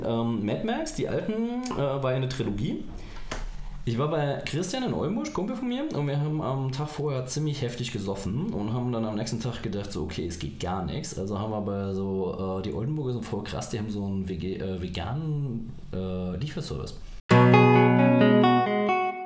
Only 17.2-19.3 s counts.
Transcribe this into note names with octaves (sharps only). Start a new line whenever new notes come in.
B2 F#3
G#4
F#3
C#4
G#3
F#4
G#3
F#4